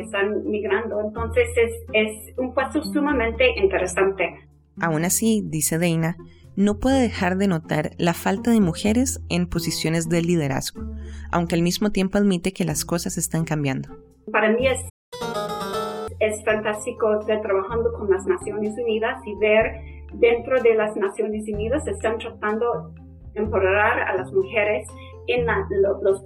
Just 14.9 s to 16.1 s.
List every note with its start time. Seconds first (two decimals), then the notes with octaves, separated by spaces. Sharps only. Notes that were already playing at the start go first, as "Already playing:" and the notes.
15.13 B4
15.21 A1 A#3 A#4
15.34 G#3 G#4
15.47 A1 G#4
15.60 G3 G4
15.73 G#2 A3 A4